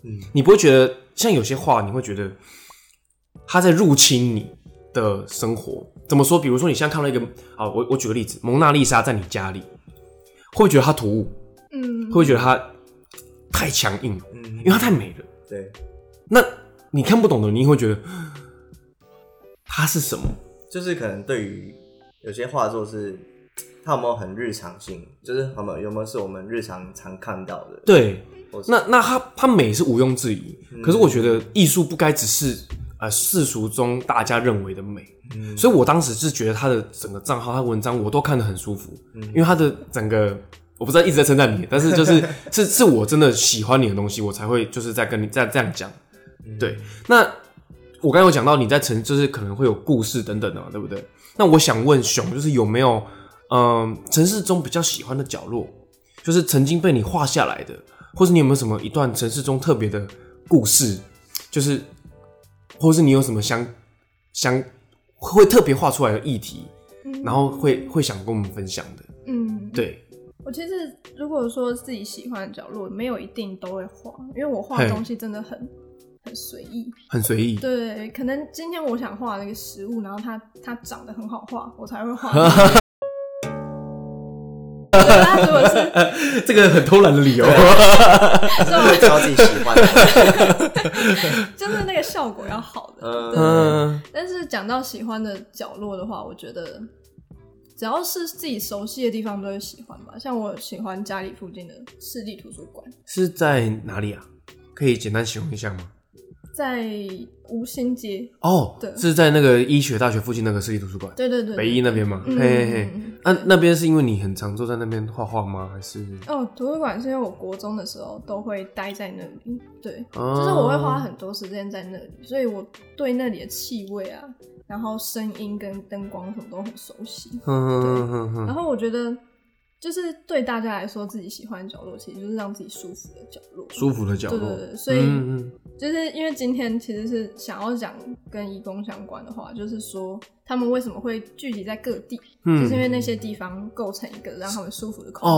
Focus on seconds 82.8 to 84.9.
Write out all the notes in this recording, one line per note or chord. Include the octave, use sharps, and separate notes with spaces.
C#5
D2